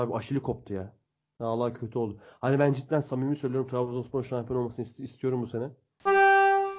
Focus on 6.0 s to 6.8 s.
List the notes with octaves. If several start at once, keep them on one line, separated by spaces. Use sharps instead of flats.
G4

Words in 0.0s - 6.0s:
Abi aşili koptu ya. Ya Allah kötü oldu. Hani ben cidden samimi söylüyorum Trabzonspor şampiyon olmasını ist- istiyorum bu sene.